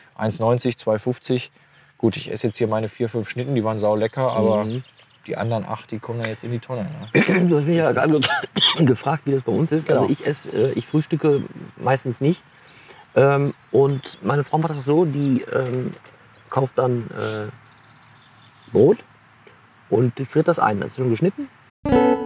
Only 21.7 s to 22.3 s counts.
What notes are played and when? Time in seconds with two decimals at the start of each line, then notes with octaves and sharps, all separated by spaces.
21.85 D4
21.89 C#4
21.92 B3
21.96 A4